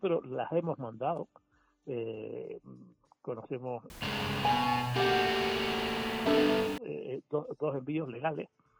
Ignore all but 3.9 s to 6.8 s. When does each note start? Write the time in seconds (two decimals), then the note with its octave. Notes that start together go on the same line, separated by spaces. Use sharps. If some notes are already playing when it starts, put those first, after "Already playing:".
4.02 G2 C#3 G#3
4.45 B2 G#5
4.96 A3 A#3 F#4 G4 F#5
6.26 G3 B3 D4 A4 E5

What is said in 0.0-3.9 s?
pero las hemos mandado. Eh, conocemos